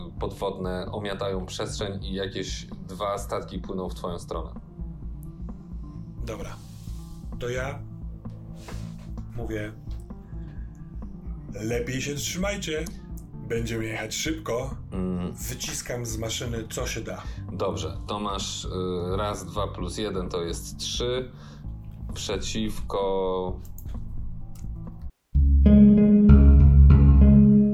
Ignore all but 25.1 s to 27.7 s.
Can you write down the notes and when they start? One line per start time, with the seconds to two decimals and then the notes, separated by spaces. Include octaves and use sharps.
25.35 C#2
25.66 G#3
25.97 G#3
26.28 C#2
26.59 C#2
26.89 C#2
27.21 G#3